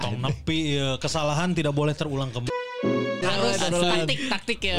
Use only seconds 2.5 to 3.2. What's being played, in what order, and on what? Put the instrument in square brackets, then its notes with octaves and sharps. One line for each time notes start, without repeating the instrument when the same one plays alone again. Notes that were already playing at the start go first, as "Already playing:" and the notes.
Already playing: [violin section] B4
[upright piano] B2 G#3 C4 E4 [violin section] C#5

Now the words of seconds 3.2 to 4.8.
Harus Bener. taktik taktik ya.